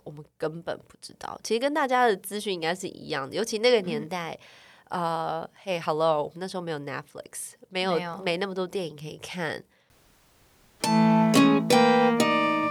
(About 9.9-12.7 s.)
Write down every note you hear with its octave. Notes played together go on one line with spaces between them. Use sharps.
E3 A3 A5
G#3 C#4 G#4
A#3 B4 G5
D#4 D5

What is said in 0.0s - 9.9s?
我们根本不知道，其实跟大家的资讯应该是一样的，尤其那个年代。呃，嘿，Hello，我们那时候没有 Netflix，没有没有没那么多电影可以看，